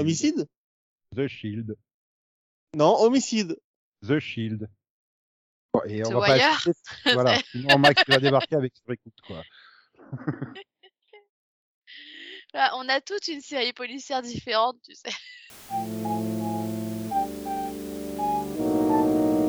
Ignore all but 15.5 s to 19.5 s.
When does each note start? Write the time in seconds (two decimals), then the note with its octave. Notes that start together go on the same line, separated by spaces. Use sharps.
15.68 A2 F3 A3 G5
16.04 G#5
16.40 G#5
17.11 D2 D3 G3 G5
17.46 G5
18.18 G#5
18.54 B1 A2 F#3 A#3 D#4
18.90 A5